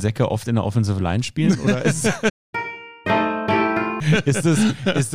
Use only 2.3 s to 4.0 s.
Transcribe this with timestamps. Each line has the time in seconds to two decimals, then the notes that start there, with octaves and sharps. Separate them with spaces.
2.54 A#4
3.06 A3 D#4 C5 D#5
3.48 A3 E4 G4
3.76 F4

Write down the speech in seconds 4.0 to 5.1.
ist, das, ist,